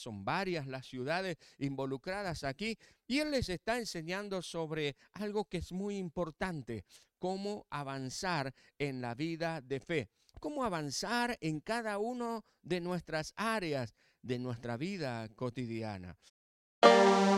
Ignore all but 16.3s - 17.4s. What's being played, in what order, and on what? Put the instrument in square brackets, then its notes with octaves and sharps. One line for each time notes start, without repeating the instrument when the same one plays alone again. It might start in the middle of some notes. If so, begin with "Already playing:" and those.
[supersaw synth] G3 [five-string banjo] A#3 D5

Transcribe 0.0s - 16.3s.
Son varias las ciudades involucradas aquí. Y él les está enseñando sobre algo que es muy importante, cómo avanzar en la vida de fe, cómo avanzar en cada una de nuestras áreas de nuestra vida cotidiana.